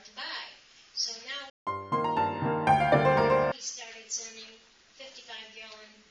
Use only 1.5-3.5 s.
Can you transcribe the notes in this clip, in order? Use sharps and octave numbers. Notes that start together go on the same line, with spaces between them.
G2 C6
D#3 A#3 C6
A#5
G2 A5
D#3 A#3
D2 G5
F5
D3 G3 A#3 D5
C5
D2 A#4
C5